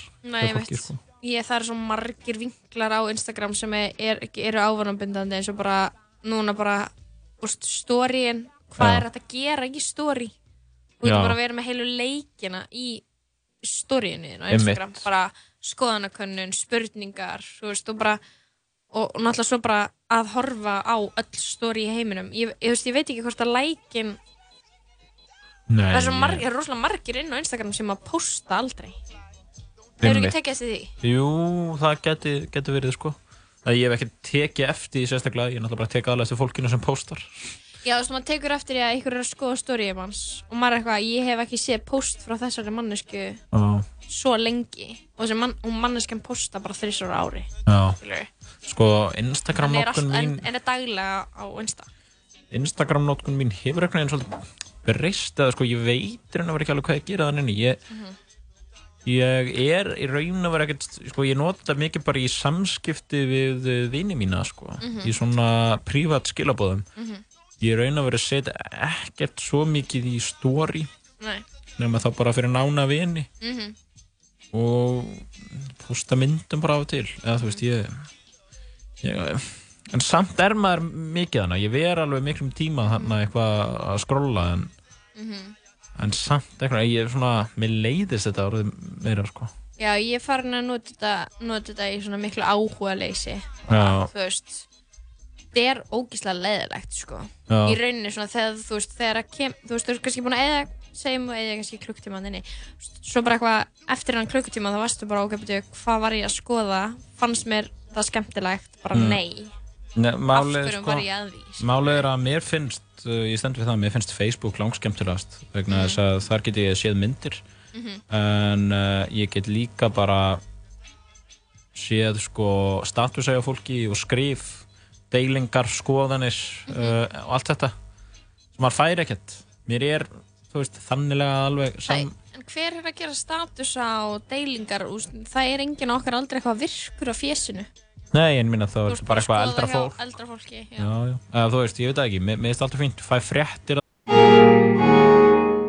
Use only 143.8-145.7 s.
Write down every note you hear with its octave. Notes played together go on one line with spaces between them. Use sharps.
A#2 G3 A#3 G#4 A#4
D#2 D#3 G#3 F#4 G#4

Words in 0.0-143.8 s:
Nei, fólki, veit, sko. ég, það er svo margir vinklar á Instagram sem er, er, eru ávanabindandi eins og bara núna bara úst, storyin, hvað Já. er þetta að gera í story þú getur bara að vera með heilu leikina í storyinu á. Instagram bara skoðanakönnun, spurningar þú veist, og bara og, og náttúrulega svo bara að horfa á öll story í heiminum. Ég, ég, veist, ég veit ekki hvort að lækin Nei, það er það er rosalega margir inn á Instagram sem að posta aldrei. Hefur ekki tekið eftir því? Jú, það geti verið sko. Að ég hef ekki tekið eftir því sérstaklega ég er náttúrulega bara að teka aðlega eftir fólkinu sem postar. Já, þú veist, maður tekur eftir því að einhver er að skoða stóriðum hans og maður er eitthvað, ég hef ekki séð post frá þessari mannesku Já. svo lengi. Og man, og manneskjan posta bara þrísar ári Já. Sko Instagram Hann notkun allt- mín en, en er daglega á Insta Instagram notkun mín hefur eitthvað einn svolítið breyst eða sko ég veit og verið ekki alveg hvað ég gera þannig ég, ég er í raun og verið ekkert sko ég nota mikið bara í samskipti við vini mína sko Mhm. í svona prívat skilabóðum Mhm. ég er raun og verið að setja ekkert svo mikið í story Nei nema þá bara fyrir nána vini Mhm. og posta myndum bara af og til eða þú veist ég, ég en samt er maður mikið hana ég ver alveg miklum tíma þarna eitthvað að skrolla en, Mhm. en samt eitthvað ég er svona, mér leiðist þetta orðið meira sko Já, ég er farin að nota þetta, nota þetta í svona miklu áhuga leysi Já. Þú veist þetta er ógíslega leiðilegt sko. Já. í rauninni svona þegar þú veist þegar að kem, þú veist þú ert kannski búin að eða segjum þú eða kannski klukktíma inni svo bara eitthvað eftir hann klukktíma þá varstu bara betur, hvað var ég að skoða fannst mér það skemmtilegt bara Mm. nei Nei, af málið, hverju sko, var ég að því málið er að mér finnst, uh, ég stend við það, mér finnst Facebook langskemmtilegast vegna Mhm. þess að þar get ég séð myndir Mhm. en uh, ég get líka bara séð sko statusæja fólki og skrif deilingar, skoðanir Mhm. uh, og allt þetta sem maður fær ekkert mér er, þú veist, þannilega alveg sam, en hver er að gera status á deilingar úst, það er enginn okkar aldrei eitthvað virkur á fésinu nei, en minna þá er þetta bara eitthvað að eldra fólk eldra fólki já. já, já, eða þú veist, ég veit það ekki mér, finnst alltaf fínt, fæ fréttir